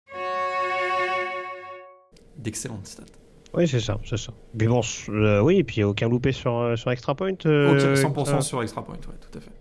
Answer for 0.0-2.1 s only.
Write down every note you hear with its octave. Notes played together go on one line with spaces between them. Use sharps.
F#4 C#5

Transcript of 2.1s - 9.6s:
d'excellentes stats. Oui, c'est ça, c'est ça. Mais bon, oui, et puis aucun loupé sur, sur Extra Point. 100% sur Extra Point, ouais, tout à fait.